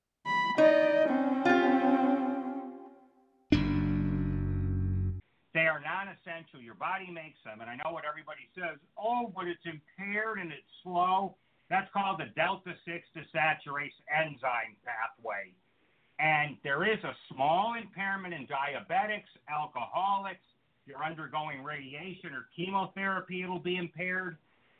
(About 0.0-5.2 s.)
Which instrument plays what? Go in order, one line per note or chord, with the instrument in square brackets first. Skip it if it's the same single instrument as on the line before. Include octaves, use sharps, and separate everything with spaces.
[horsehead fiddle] B5
[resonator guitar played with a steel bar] D#4 [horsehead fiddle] D5 D#5
[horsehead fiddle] C4 C#4
[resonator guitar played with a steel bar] F4 G4
[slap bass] F#1 F#2 D4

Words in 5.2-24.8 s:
They are non essential. Your body makes them. And I know what everybody says oh, but it's impaired and it's slow. That's called the delta 6 desaturase enzyme pathway. And there is a small impairment in diabetics, alcoholics. You're undergoing radiation or chemotherapy, it'll be impaired,